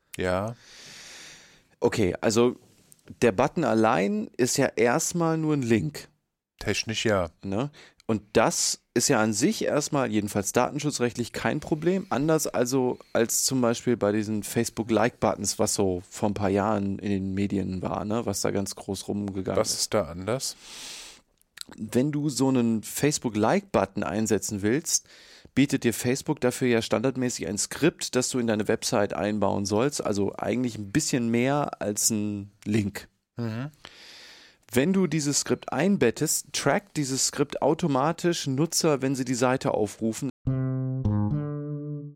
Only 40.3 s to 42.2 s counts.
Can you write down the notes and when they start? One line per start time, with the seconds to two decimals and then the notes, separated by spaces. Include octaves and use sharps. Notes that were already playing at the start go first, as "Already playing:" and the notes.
40.47 C3
41.05 G#2
41.31 D3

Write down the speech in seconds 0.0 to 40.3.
Ja. Okay, also der Button allein ist ja erstmal nur ein Link. Technisch ja. Ne? Und das ist ja an sich erstmal, jedenfalls datenschutzrechtlich, kein Problem. Anders also als zum Beispiel bei diesen Facebook-Like-Buttons, was so vor ein paar Jahren in den Medien war, ne? was da ganz groß rumgegangen ist. Was ist da anders? Wenn du so einen Facebook-Like-Button einsetzen willst, bietet dir Facebook dafür ja standardmäßig ein Skript, das du in deine Website einbauen sollst. Also eigentlich ein bisschen mehr als ein Link. Mhm. Wenn du dieses Skript einbettest, trackt dieses Skript automatisch Nutzer, wenn sie die Seite aufrufen,